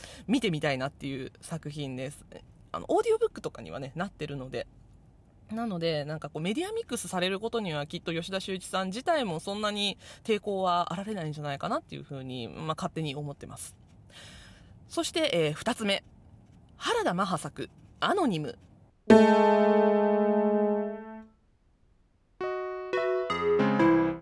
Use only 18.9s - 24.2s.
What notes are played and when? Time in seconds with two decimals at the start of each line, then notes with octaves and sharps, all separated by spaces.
19.10 G#3 A3
22.41 F#4 D#5
22.93 F#4 B4 E5
23.30 F2 G#4
23.59 C#3 G#3 C4
23.79 C2 E3 E4 C5